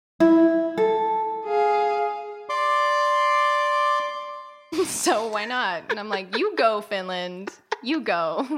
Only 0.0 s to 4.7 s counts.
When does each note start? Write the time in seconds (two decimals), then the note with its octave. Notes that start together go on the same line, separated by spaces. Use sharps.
0.20 E4
0.78 A4
1.47 G#4 F5
2.49 D5 C6 D6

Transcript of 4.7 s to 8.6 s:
so why not? And I'm like, you go, Finland. You go.